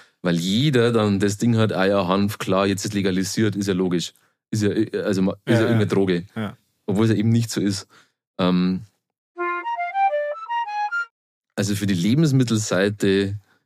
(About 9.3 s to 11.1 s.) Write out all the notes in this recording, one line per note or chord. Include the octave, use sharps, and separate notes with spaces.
F4
A#5
F5
G5
D5
E6
A#5
G#5
F6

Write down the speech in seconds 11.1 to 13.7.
also für die Lebensmittelseite